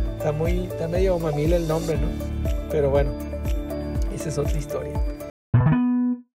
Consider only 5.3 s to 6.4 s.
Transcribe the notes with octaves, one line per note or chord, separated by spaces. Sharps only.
A#2
B2
D#3
B3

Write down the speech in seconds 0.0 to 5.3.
está muy, está medio mamila el nombre, ¿no? Pero bueno, esa es otra historia.